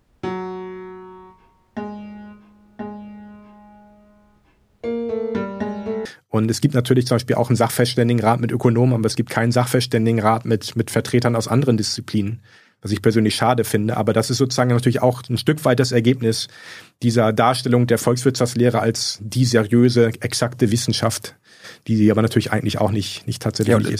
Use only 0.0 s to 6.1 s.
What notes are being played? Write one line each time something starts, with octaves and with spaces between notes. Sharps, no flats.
F#3
G#3
G#3
A#3
A3
G3
G#3
A3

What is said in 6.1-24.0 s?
Und es gibt natürlich zum Beispiel auch einen Sachverständigenrat mit Ökonomen, aber es gibt keinen Sachverständigenrat mit, mit Vertretern aus anderen Disziplinen, was ich persönlich schade finde. Aber das ist sozusagen natürlich auch ein Stück weit das Ergebnis dieser Darstellung der Volkswirtschaftslehre als die seriöse, exakte Wissenschaft, die sie aber natürlich eigentlich auch nicht, nicht tatsächlich ja, und, ist.